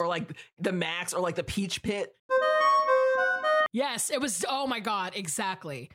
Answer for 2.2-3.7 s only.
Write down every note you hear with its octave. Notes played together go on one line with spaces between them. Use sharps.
C5
D#5
C#6
C5
F#5
D#5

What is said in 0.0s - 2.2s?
Or like the Max or like the Peach Pit.